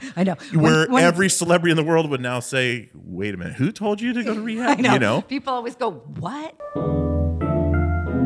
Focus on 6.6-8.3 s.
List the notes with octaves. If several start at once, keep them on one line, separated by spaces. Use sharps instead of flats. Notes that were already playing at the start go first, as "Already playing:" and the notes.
Already playing: D5
E2 D3 G#3 B3
E2 D3 F3 A3 E5
F5
C3 F3 G#3 B3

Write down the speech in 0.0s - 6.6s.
I know. Where When- when- every celebrity in the world would now say, "Wait a minute, who told you to go to rehab?" I know. You know? People always go, "What?